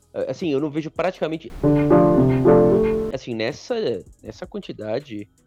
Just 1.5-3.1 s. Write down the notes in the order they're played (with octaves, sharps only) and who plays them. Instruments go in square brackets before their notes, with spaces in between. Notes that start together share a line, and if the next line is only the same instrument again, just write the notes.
[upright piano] D3
F3 A3 D4
C3
F3 A3 D4 A4
A3